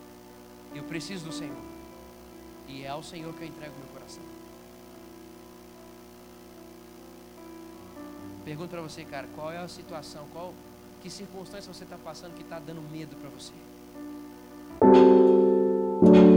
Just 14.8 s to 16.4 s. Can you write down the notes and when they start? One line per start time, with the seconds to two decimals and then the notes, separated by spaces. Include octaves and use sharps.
14.82 G3 C4 F#4 A4
16.02 F#3 A3 D4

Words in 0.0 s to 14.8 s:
eu preciso do Senhor. E é ao Senhor que eu entrego meu coração. Pergunto para você, cara, qual é a situação, qual que circunstância você está passando que está dando medo para você?